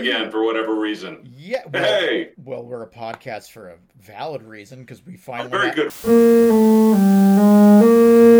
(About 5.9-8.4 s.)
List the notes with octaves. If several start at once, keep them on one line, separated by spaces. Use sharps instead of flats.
A#3
A3
G3
G#3
A#3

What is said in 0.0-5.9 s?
again for whatever reason. Yeah. Well, Hey. Well, we're a podcast for a valid reason because we A finally very ha- good